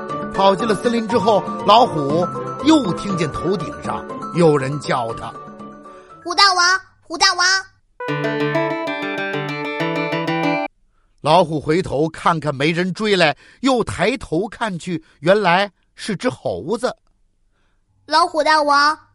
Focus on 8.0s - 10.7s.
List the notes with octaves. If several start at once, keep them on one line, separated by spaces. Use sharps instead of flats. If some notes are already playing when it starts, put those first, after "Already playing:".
Already playing: B4
D3
A3
D3 A4
E4
E4
D4 G4
G3 A4
G3 G4
D3 A4
D4
D4
E3
D4
E3
E3 G5
D4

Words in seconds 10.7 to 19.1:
老虎回头看看没人追来，又抬头看去，原来是只猴子。老虎大王，